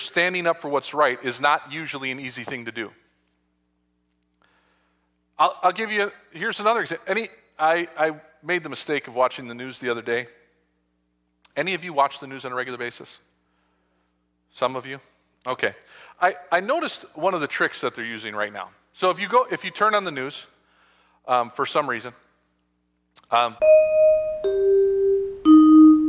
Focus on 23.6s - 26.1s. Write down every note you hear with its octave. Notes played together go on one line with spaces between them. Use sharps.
D#5
G4
D#4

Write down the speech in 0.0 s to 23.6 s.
standing up for what's right is not usually an easy thing to do. I'll, I'll give you, here's another example. Any, I, I made the mistake of watching the news the other day. Any of you watch the news on a regular basis? Some of you? Okay. I, I noticed one of the tricks that they're using right now. So if you go, if you turn on the news um, for some reason, um,